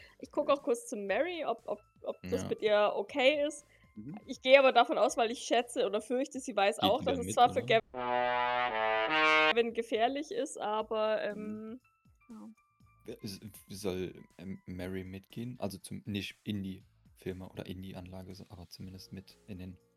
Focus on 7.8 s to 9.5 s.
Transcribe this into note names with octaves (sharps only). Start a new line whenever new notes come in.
B2
A2
D#3